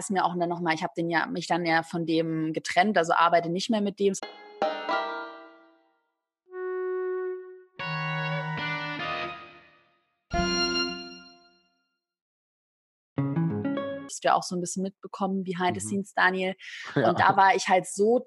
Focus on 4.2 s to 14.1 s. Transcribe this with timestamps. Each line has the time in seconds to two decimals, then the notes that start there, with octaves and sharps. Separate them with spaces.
4.23 G#4
4.62 D4 D#4 A4 G5
4.89 E4 G4 A#4
6.48 F#4
7.80 D#3 C#5 F#5 A#5 B5
8.59 D4
9.00 F4 D5 D#5 D#6
10.34 F#3 C4 F4 F6
13.18 C#3
13.36 E3
13.50 G#2
13.65 C#4
13.77 C#5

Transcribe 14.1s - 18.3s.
hast du ja auch so ein bisschen mitbekommen, behind the mhm. scenes, Daniel. Ja. Und da war ich halt so